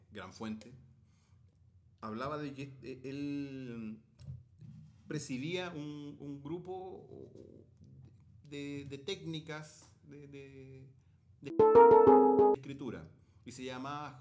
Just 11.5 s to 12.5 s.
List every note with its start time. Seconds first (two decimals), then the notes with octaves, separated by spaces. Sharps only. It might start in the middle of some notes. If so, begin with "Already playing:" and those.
Already playing: E4
11.60 A4
11.75 C4 A#4
11.91 A4
12.07 C4 G#4
12.39 G#4